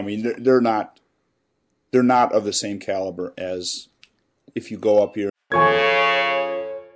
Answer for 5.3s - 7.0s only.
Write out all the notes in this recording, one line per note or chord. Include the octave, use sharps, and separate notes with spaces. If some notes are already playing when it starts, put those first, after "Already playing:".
C#3 F3 F4 A4 C#5 G#5 C#6 G#6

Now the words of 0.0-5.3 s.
mean, they're, they're not they're not of the same caliber as if you go up here